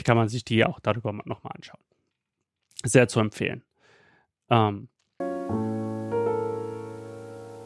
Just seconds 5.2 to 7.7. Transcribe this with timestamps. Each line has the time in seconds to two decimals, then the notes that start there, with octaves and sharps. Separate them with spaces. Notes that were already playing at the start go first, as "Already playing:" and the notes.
Already playing: F#3 C#4 F4 C#5 F5
5.49 A2 A3
6.11 A#4
6.26 A4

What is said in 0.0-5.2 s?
kann man sich die auch darüber nochmal anschauen. Sehr zu empfehlen. Ähm,